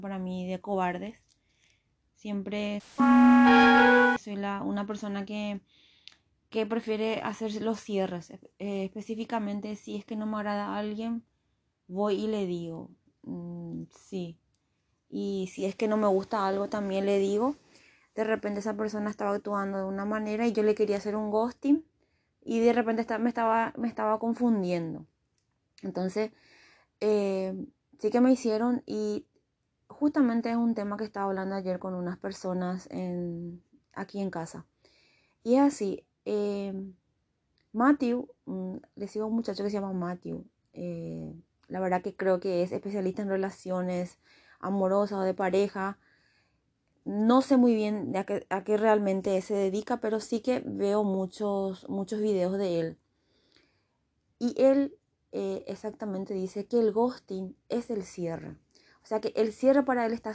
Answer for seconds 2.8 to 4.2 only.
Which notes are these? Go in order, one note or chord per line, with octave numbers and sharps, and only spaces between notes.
B3 C#4
A#4 G5 G#5
B4